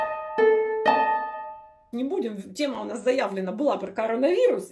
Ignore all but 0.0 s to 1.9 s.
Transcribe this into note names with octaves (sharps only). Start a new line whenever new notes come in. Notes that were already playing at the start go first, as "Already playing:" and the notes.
Already playing: D#5 A5
A4
D#5 A5